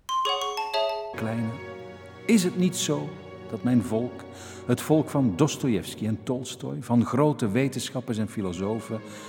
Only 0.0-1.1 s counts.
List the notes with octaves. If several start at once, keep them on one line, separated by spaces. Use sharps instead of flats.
C6
G#4 C#5 F#5 C#6
C#6
A5
G#4 C#5 E5 A5
A5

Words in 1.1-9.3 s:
kleine? Is het niet zo dat mijn volk, het volk van Dostojevski en Tolstoj, van grote wetenschappers en filosofen